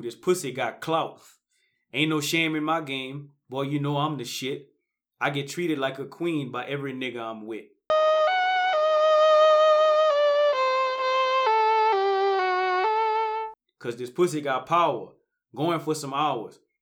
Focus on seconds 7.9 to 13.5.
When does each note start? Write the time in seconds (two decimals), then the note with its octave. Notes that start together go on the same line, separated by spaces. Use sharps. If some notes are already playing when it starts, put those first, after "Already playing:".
Already playing: D#5
8.27 F#5
8.72 D#5
10.10 D5
10.55 C5
11.01 C5
11.46 A4
11.93 G4
12.39 F#4
12.84 A4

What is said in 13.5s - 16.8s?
Cause this pussy got power. Going for some hours.